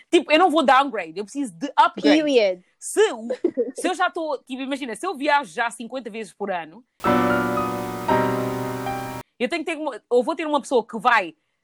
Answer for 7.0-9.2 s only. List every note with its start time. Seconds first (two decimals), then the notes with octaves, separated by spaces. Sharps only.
7.04 A#2 F#3 B3 D4 E6
7.30 F6
7.57 D#6
8.08 B2 G3 C4 D#4 A#5
8.86 G5